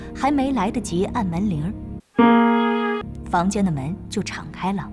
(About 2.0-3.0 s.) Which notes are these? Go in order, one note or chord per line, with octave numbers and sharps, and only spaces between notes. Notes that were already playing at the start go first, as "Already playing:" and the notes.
A#3 G#4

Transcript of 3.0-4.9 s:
房间的门就敞开了。